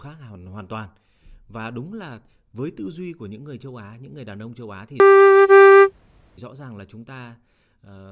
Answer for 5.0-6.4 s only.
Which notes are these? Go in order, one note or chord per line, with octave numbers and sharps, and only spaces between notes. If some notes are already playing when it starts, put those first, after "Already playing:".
Already playing: G4
G4